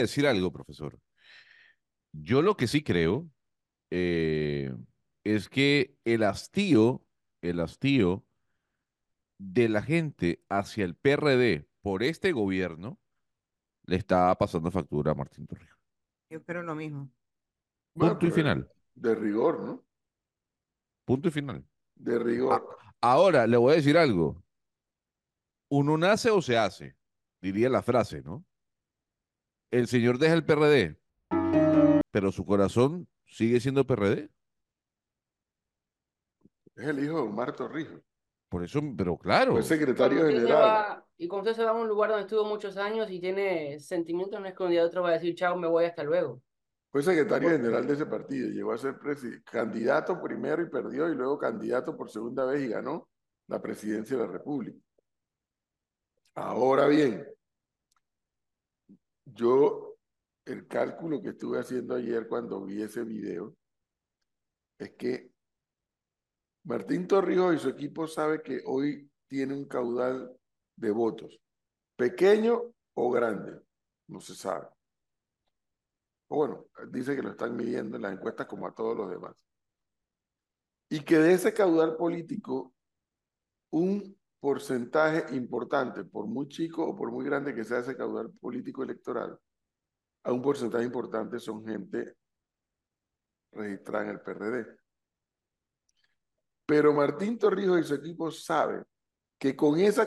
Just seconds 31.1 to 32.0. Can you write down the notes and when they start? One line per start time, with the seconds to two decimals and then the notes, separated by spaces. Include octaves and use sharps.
31.31 F#2 E4
31.53 D#3 D#4
31.73 D#3 D4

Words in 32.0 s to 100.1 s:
pero su corazón sigue siendo PRD. Es el hijo de Omar Torrijos. Por eso, pero claro. Fue secretario Cuando general. va- y cuando usted se va a un lugar donde estuvo muchos años y tiene sentimientos no escondidos, otro va a decir, chao, me voy hasta luego. Fue secretario general de ese partido. Llegó a ser candidato primero y perdió, y luego candidato por segunda vez y ganó la presidencia de la República. Ahora bien, yo el cálculo que estuve haciendo ayer cuando vi ese video es que Martín Torrijos y su equipo sabe que hoy tiene un caudal de votos, pequeño o grande, no se sabe. O bueno, dice que lo están midiendo en las encuestas como a todos los demás. Y que de ese caudal político, un porcentaje importante, por muy chico o por muy grande que sea ese caudal político electoral, a un porcentaje importante son gente registrada en el PRD. Pero Martín Torrijos y su equipo saben que con esa